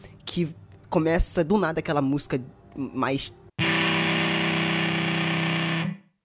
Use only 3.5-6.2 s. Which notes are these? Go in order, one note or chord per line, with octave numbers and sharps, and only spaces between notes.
E3 G3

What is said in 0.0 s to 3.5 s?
que começa do nada aquela música mais